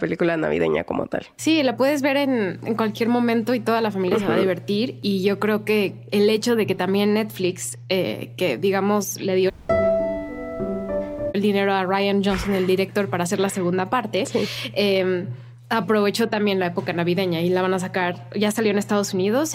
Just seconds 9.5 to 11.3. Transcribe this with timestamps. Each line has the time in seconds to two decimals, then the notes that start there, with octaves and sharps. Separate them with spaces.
9.69 G3 E5
10.00 D4
10.29 B3
10.60 G3
10.89 D4 D5
11.18 A2 D5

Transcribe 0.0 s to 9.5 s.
película navideña como tal. Sí, la puedes ver en, cualquier momento y toda la familia se va a divertir. Y yo creo que el hecho de que también Netflix, eh, que digamos le dio